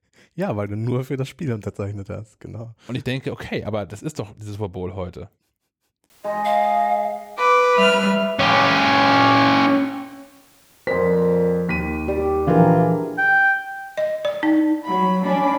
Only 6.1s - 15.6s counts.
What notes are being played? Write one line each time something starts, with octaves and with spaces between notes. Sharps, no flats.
G#3 D#5
F5
B4 D6
G3 E5 F6
C#4 G4
F2 A#2 C5 B6
D#2 B6 D#7
G3 G4
A#1 E3 D4 F4 G#4 A#4
G5
D#5
D5
D#4
F#3 B5
C#4 D4 B5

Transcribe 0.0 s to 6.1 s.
Ja, weil du nur für das Spiel unterzeichnet hast, genau. Und ich denke, okay, aber das ist doch dieses Bowl heute.